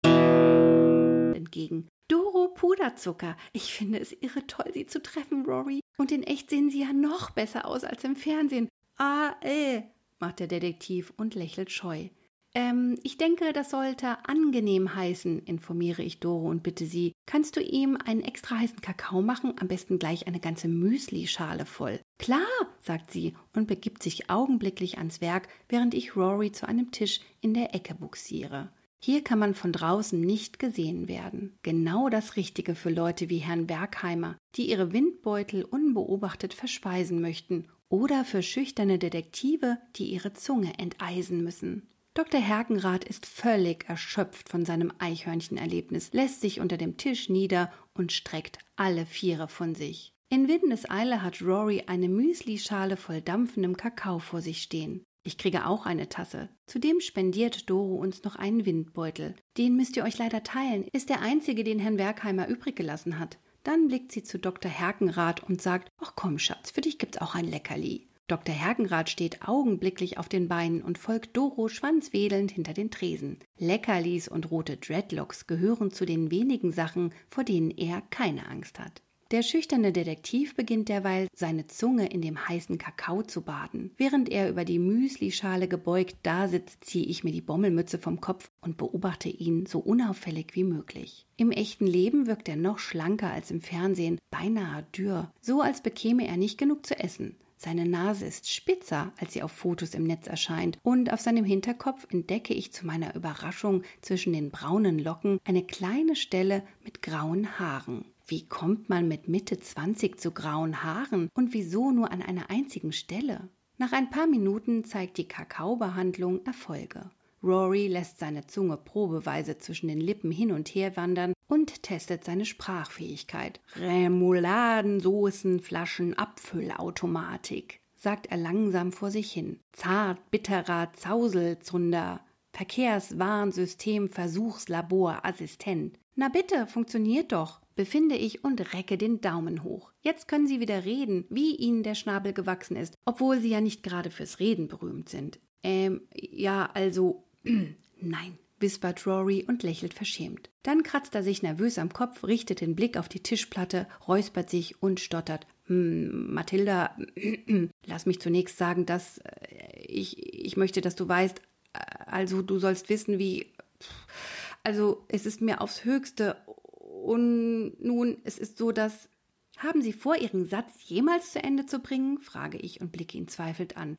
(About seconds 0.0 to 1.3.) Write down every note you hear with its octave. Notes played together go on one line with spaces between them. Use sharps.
B2 E3 B3 E4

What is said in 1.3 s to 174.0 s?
entgegen. Doro Puderzucker. Ich finde es irre toll, Sie zu treffen, Rory. Und in echt sehen Sie ja noch besser aus als im Fernsehen. Ah, äh, macht der Detektiv und lächelt scheu. Ähm, ich denke, das sollte angenehm heißen, informiere ich Doro und bitte sie. Kannst du ihm einen extra heißen Kakao machen? Am besten gleich eine ganze Müsli-Schale voll. Klar, sagt sie und begibt sich augenblicklich ans Werk, während ich Rory zu einem Tisch in der Ecke buxiere. Hier kann man von draußen nicht gesehen werden. Genau das Richtige für Leute wie Herrn Bergheimer, die ihre Windbeutel unbeobachtet verspeisen möchten, oder für schüchterne Detektive, die ihre Zunge enteisen müssen. Dr. Herkenrath ist völlig erschöpft von seinem Eichhörnchenerlebnis, lässt sich unter dem Tisch nieder und streckt alle Viere von sich. In Windeseile hat Rory eine Müslischale voll dampfendem Kakao vor sich stehen. Ich kriege auch eine Tasse. Zudem spendiert Doro uns noch einen Windbeutel. Den müsst ihr euch leider teilen, ist der einzige, den Herrn Werkheimer übrig gelassen hat. Dann blickt sie zu Dr. Herkenrath und sagt, ach komm Schatz, für dich gibt's auch ein Leckerli. Dr. Hergenrath steht augenblicklich auf den Beinen und folgt Doro schwanzwedelnd hinter den Tresen. Leckerlis und rote Dreadlocks gehören zu den wenigen Sachen, vor denen er keine Angst hat. Der schüchterne Detektiv beginnt derweil, seine Zunge in dem heißen Kakao zu baden. Während er über die Müslischale gebeugt dasitzt, ziehe ich mir die Bommelmütze vom Kopf und beobachte ihn so unauffällig wie möglich. Im echten Leben wirkt er noch schlanker als im Fernsehen, beinahe dürr, so als bekäme er nicht genug zu essen. Seine Nase ist spitzer, als sie auf Fotos im Netz erscheint, und auf seinem Hinterkopf entdecke ich zu meiner Überraschung zwischen den braunen Locken eine kleine Stelle mit grauen Haaren. Wie kommt man mit Mitte 20 zu grauen Haaren und wieso nur an einer einzigen Stelle? Nach ein paar Minuten zeigt die Kakaobehandlung Erfolge. Rory lässt seine Zunge probeweise zwischen den Lippen hin und her wandern und testet seine Sprachfähigkeit. Remouladen, Soßen, Flaschen, Abfüllautomatik, sagt er langsam vor sich hin. Zart, bitterer Zauselzunder, Verkehrswarnsystem, Versuchslabor, Assistent. Na bitte, funktioniert doch, befinde ich und recke den Daumen hoch. Jetzt können Sie wieder reden, wie Ihnen der Schnabel gewachsen ist, obwohl Sie ja nicht gerade fürs Reden berühmt sind. Ähm, ja, also, nein, wispert Rory und lächelt verschämt. Dann kratzt er sich nervös am Kopf, richtet den Blick auf die Tischplatte, räuspert sich und stottert. Hm, Mathilda, lass mich zunächst sagen, dass äh, ich, ich möchte, dass du weißt, äh, also du sollst wissen, wie. Also es ist mir aufs Höchste. Und nun, es ist so, dass. Haben Sie vor, Ihren Satz jemals zu Ende zu bringen? frage ich und blicke ihn zweifelnd an.